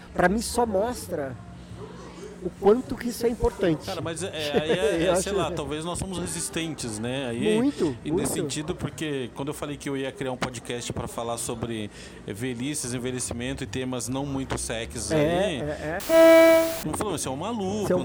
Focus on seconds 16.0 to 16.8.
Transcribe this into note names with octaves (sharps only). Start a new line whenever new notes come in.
E4